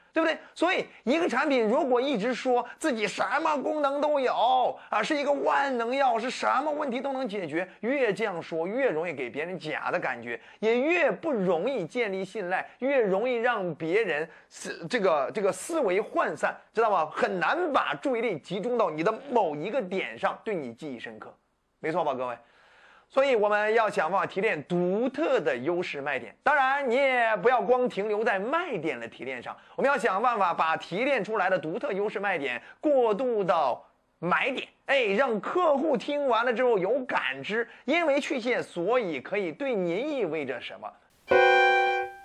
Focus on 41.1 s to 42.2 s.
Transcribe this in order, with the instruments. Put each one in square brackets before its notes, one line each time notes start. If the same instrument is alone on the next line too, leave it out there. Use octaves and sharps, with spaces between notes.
[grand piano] F#4 B4 C5 [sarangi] G5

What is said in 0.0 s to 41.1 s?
对不对？所以一个产品如果一直说自己什么功能都有啊，是一个万能药，是什么问题都能解决，越这样说越容易给别人假的感觉，也越不容易建立信赖，越容易让别人思这个这个思维涣散，知道吗？很难把注意力集中到你的某一个点上，对你记忆深刻，没错吧，各位？所以我们要想办法提炼独特的优势卖点，当然你也不要光停留在卖点的提炼上，我们要想办法把提炼出来的独特优势卖点过渡到买点，哎，让客户听完了之后有感知，因为去屑，所以可以对您意味着什么，